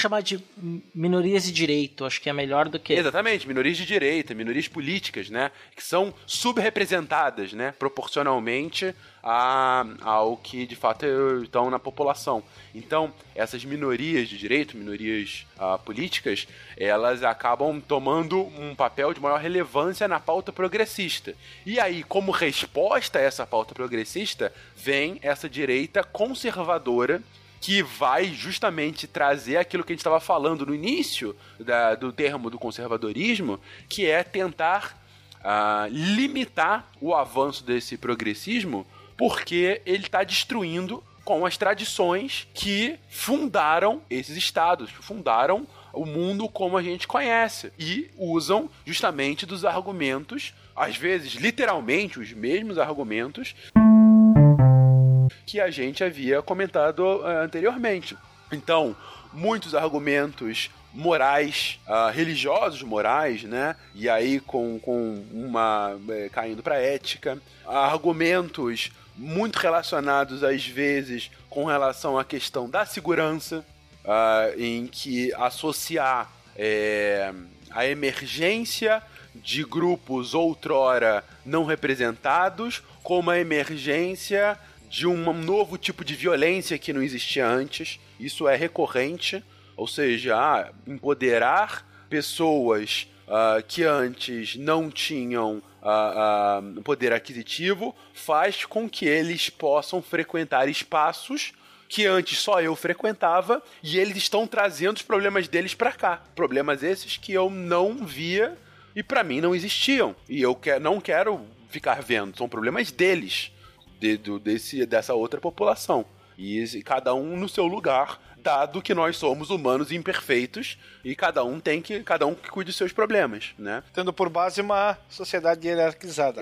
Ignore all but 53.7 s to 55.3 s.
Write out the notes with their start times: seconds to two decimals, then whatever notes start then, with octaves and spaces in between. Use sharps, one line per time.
53.76 A3
54.36 D3
54.59 C3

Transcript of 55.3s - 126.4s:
que a gente havia comentado uh, anteriormente. Então, muitos argumentos morais, uh, religiosos morais, né? E aí com, com uma é, caindo para ética, argumentos muito relacionados às vezes com relação à questão da segurança, uh, em que associar é, a emergência de grupos outrora não representados com uma emergência de um novo tipo de violência que não existia antes. Isso é recorrente, ou seja, ah, empoderar pessoas ah, que antes não tinham ah, ah, poder aquisitivo, faz com que eles possam frequentar espaços que antes só eu frequentava e eles estão trazendo os problemas deles pra cá. Problemas esses que eu não via e pra mim não existiam. E eu que, não quero ficar vendo, são problemas deles, de, do, desse, dessa outra população. E cada um no seu lugar, dado que nós somos humanos imperfeitos e cada um tem que cada um que cuide dos seus problemas, né? Tendo por base uma sociedade hierarquizada.